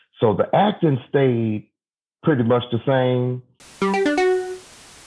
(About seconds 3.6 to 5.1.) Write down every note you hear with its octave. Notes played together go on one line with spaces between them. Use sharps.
G3
G4
D4
F#4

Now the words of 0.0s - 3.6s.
So the acting stayed pretty much the same.